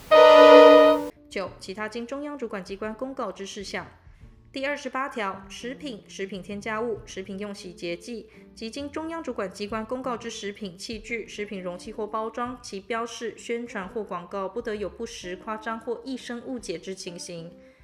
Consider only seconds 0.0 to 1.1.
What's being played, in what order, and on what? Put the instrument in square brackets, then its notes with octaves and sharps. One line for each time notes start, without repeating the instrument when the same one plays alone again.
[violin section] D4 A#4 B4 [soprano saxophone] D#5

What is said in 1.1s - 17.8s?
九、其他经中央主管机关公告之事项。第二十八条，食品、食品添加物、食品用洗洁剂及经中央主管机关公告之食品器具、食品容器或包装，其标示、宣传或广告不得有不实、夸张或易生误解之情形。